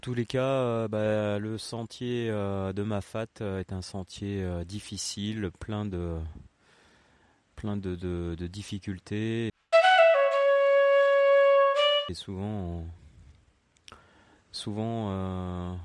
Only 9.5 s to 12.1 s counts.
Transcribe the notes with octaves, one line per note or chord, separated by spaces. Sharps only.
E5
F#5
E5
C#5
C#5
D5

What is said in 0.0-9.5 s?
tous les cas, bah, le sentier de ma fat est un sentier difficile, plein de plein de, difficultés